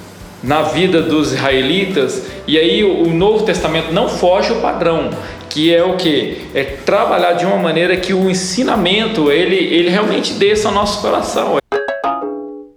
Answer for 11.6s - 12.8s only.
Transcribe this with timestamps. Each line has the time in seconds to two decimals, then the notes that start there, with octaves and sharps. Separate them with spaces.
11.72 G#4 A4 C#5 G6 G#6
11.88 C#5 E5
12.04 E3 C#4 F4 G#5 A#5 D#6
12.21 D4 G#4 B4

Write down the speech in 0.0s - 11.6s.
na vida dos israelitas, e aí o Novo Testamento não foge o padrão, que é o que? É trabalhar de uma maneira que o ensinamento ele, ele realmente desça ao nosso coração,